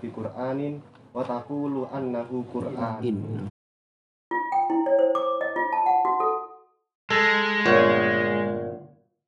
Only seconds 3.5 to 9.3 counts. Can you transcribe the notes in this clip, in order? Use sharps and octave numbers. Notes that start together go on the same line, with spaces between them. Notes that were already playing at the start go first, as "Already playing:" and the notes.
F4
G5
E4
C#5
C5
D6
D#5
F4
A5
F#5
F#4
A4
G#3 A4
G1 A#2 C#5